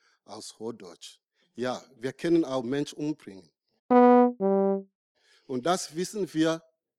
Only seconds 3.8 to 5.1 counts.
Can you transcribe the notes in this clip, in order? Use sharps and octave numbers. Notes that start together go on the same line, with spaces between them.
B3
G3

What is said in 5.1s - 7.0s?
Und das wissen wir